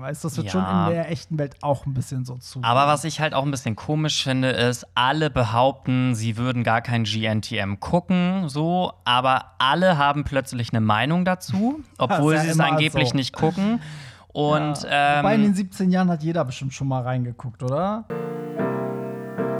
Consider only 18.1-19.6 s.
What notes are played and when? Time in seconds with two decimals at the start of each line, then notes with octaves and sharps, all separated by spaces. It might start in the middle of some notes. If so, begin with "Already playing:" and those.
Already playing: D3 F3 A#3 D4
18.56 C3 G3 A#3 E4
19.37 C3 G3 A#3 E4